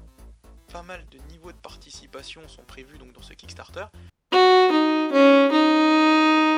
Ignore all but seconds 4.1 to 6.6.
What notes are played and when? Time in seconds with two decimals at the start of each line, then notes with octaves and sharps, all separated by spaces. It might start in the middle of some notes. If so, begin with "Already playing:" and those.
4.32 F#4
4.72 D#4
5.12 C#4
5.52 D#4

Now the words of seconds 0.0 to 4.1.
pas mal de niveaux de participation sont prévus dans ce Kickstarter,